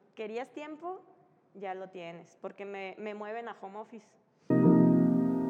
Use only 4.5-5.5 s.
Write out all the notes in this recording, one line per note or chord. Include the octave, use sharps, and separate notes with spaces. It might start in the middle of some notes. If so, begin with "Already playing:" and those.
Already playing: C3 F3 A#3 D#4 D#5
C3 F3 A#3 D#4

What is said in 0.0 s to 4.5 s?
¿Querías tiempo? Ya lo tienes, porque me, me mueven a home office.